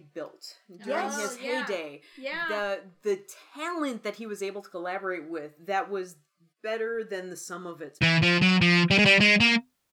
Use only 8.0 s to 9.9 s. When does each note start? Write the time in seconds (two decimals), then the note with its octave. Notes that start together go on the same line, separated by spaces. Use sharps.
8.03 E3
8.23 F3
8.42 F#3
8.62 F3
8.91 G3
8.98 G#3
9.06 G3
9.20 G#3
9.40 A#3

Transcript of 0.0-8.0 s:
built during Yes. his Oh, yeah. heyday. Yeah. The the talent that he was able to collaborate with that was better than the sum of its